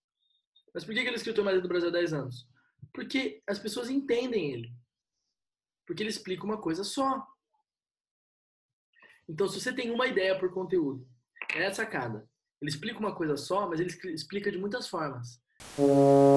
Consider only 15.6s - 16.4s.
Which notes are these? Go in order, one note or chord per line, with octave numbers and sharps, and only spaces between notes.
C#3